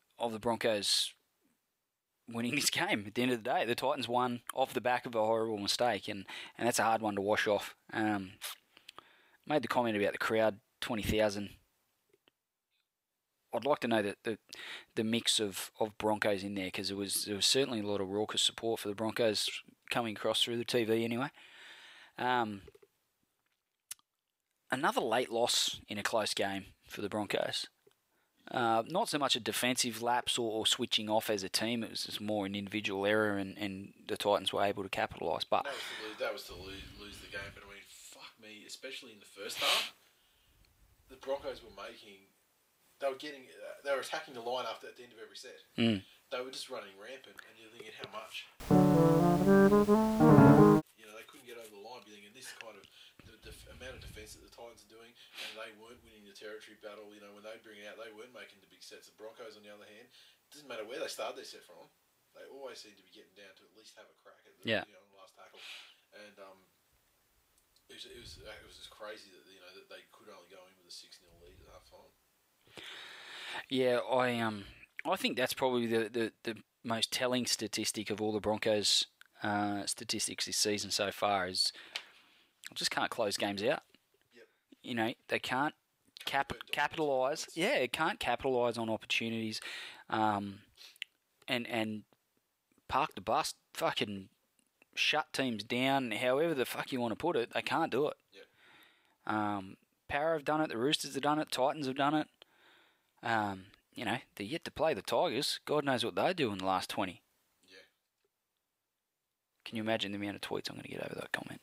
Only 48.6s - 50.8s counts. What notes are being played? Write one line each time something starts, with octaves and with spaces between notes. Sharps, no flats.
D3 F#3
E3
F3
F#3
G3
G#3
G#3
A3
D#3 A#3
D3 G#3
C#3 A3
D3
D#3 G#3